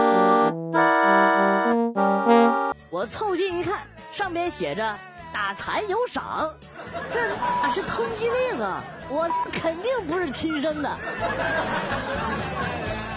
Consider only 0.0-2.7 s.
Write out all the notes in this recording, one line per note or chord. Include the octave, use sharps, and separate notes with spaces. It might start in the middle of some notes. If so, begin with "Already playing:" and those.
Already playing: A#3 D4 G4
F#3
E3
E4 A#4 D5 F#5
G3
G3
A#3
G3 C#4 G4 A#4
A#3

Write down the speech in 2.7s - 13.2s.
我凑近一看，上面写着“打残有赏”，这哪是通缉令啊！我肯定不是亲生的。